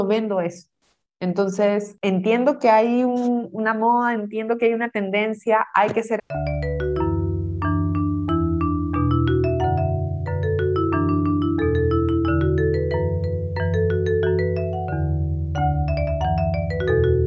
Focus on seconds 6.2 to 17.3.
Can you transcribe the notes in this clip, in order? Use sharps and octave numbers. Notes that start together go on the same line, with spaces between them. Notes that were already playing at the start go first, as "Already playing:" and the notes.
D2 D3 E5
D5
B4
F#4
F#2 E3 E4
F#2 E3 D4
D4
E2 E3 E4
D4
E2 B2 D4
E4
F#4
E5
F#2 D3 F#5
E5
F#2 D3 B4
A4
F#4
E4
F#2 E3 D4
D4
D4
E4
E2 B2 A4
A4
E4
E4
E2 D3 E4
F#4
A4
B4
F#2 E3 B4
B4
F#2 E3 B4
A4
F#4
A4
F#2 E3 F#4
B4
E5
F#5
E2 D3
D2 D3 F#5
E5
D5
E5
F#2 E3 F#5
E5
D5
B4
F#4
E2 B2 A4
F#4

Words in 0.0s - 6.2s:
vendo eso. Entonces, entiendo que hay una moda, entiendo que hay una tendencia, hay que ser